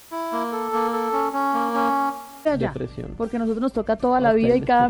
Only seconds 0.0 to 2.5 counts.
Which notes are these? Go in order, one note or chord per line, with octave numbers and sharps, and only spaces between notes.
E4
A#3
A4
A#3
A4
C#4
C#4
A#3
C#4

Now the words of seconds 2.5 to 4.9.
allá depresión. porque a nosotros nos toca toda la vida y cada